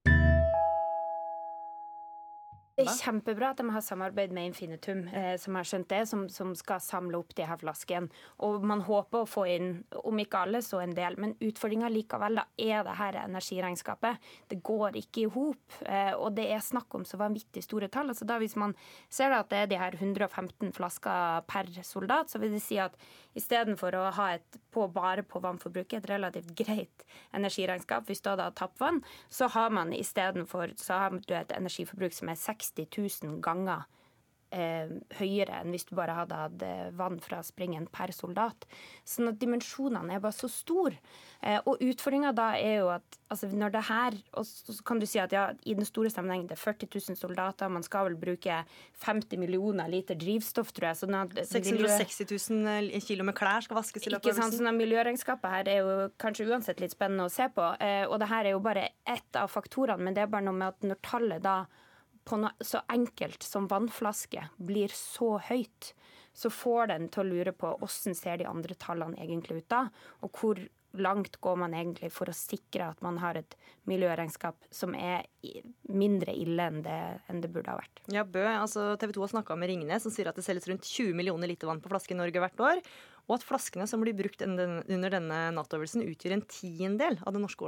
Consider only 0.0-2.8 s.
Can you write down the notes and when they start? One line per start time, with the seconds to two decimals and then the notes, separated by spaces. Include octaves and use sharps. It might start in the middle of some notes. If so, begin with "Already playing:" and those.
0.06 D#2 C3 E4 A6
0.54 G#5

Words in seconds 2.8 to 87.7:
Det er kjempebra at de har samarbeid med Infinitum, eh, som har skjønt det, som, som, skal samle opp de her flaskene. Og man håper å få inn, om ikke alle, så en del. Men utfordringa likevel da, er det her energiregnskapet det går ikke i hop. Eh, og det er snakk om så vanvittig store tall. Altså da Hvis man ser at det er de her 115 flasker per soldat, så vil det si at istedenfor å ha et på bare på vannforbruket, et relativt greit energiregnskap, hvis du hadde hatt tappvann, så har man istedenfor et energiforbruk som er 60 000 ganger høyere enn hvis du bare hadde hatt eh, vann fra springen per soldat. Sånn at dimensjonene er bare så store. Eh, og utfordringa da er jo at altså når det her Og så kan du si at ja, i den store sammenhengen det er 40 000 soldater, man skal vel bruke 50 millioner liter drivstoff, tror jeg. Sånn at 660 000 kilo med klær skal vaskes i løpet av øvelsen. Sånn miljøregnskapet her er jo kanskje uansett litt spennende å se på. Eh, og det her er jo bare ett av faktorene, men det er bare noe med at når tallet da på noe så enkelt som vannflaske blir så høyt, så får den til å lure på hvordan ser de andre tallene egentlig ut da, og hvor langt går man egentlig for å sikre at man har et miljøregnskap som er mindre ille enn det, enn det burde ha vært. Ja, Bø, altså TV 2 har snakka med Ringnes, som sier at det selges rundt 20 millioner liter vann på flaske i Norge hvert år. Og at flaskene som blir brukt under denne Nato-øvelsen, utgjør en tiendedel av det norske